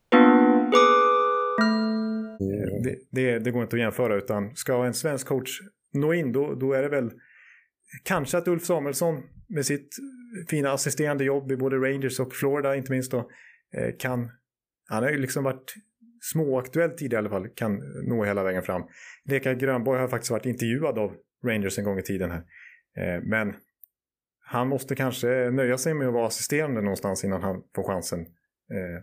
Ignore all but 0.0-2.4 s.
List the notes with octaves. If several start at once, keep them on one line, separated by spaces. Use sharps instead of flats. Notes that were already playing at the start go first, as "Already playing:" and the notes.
A#3 B3 D4 F4 B4
G#4 B4 D6 D#6
A3 F6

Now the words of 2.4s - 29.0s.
det, det, det, går inte att jämföra. Utan ska en svensk coach nå in, då, då är det väl kanske att Ulf Samuelsson med sitt fina assisterande jobb i både Rangers och Florida, inte minst, då, eh, kan... Han har ju liksom varit småaktuell tid i alla fall kan nå hela vägen fram. Leka Grönborg har faktiskt varit intervjuad av Rangers en gång i tiden här. Eh, men han måste kanske nöja sig med att vara assisterande någonstans innan han får chansen eh,